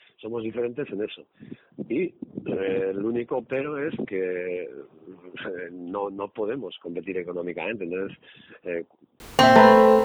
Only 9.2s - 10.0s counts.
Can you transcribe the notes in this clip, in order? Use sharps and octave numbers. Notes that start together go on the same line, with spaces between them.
A#2 C4 E5
A3 B4 A#5 B5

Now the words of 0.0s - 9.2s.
somos diferentes en eso. Y eh, el único pero es que eh, no no podemos competir económicamente, entonces eh,